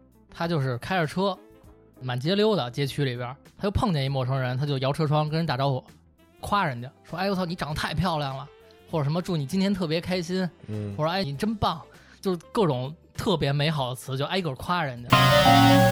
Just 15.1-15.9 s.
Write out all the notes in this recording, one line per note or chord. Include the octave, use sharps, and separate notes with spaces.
C3 F#3 D#5 F5 C6
D2 D5
A#2 C#4 F5 G5
C#5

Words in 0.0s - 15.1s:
他就是开着车满街溜达，街区里边，他就碰见一陌生人，他就摇车窗跟人打招呼，夸人家说：“哎我操，你长得太漂亮了，或者什么祝你今天特别开心，嗯或者哎你真棒，就是各种特别美好的词，就挨个夸人家。